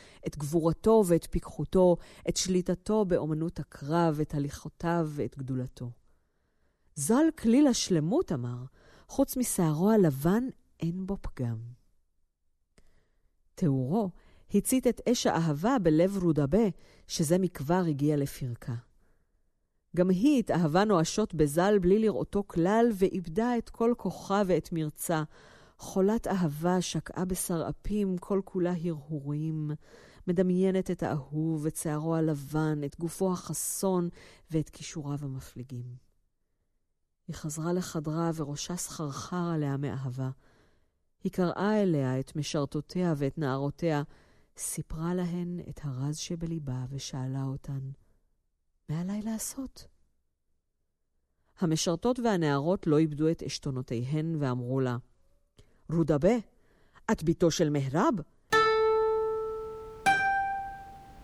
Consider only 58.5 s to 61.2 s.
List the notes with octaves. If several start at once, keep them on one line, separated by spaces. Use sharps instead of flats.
A4
G5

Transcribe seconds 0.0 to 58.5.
את גבורתו ואת פיקחותו, את שליטתו באומנות הקרב, את הליכותיו ואת גדולתו. ז"ל כליל השלמות, אמר, חוץ משערו הלבן אין בו פגם. תיאורו הצית את אש האהבה בלב רודבה, שזה מכבר הגיע לפרקה. גם היא התאהבה נואשות בז"ל בלי לראותו כלל, ואיבדה את כל כוחה ואת מרצה. חולת אהבה שקעה בשרעפים, כל כולה הרהורים, מדמיינת את האהוב, את שערו הלבן, את גופו החסון ואת כישוריו המפליגים. היא חזרה לחדרה וראשה סחרחר עליה מאהבה. היא קראה אליה את משרתותיה ואת נערותיה, סיפרה להן את הרז שבליבה ושאלה אותן, מה עליי לעשות? המשרתות והנערות לא איבדו את עשתונותיהן ואמרו לה, רודבה, את בתו של מהרב?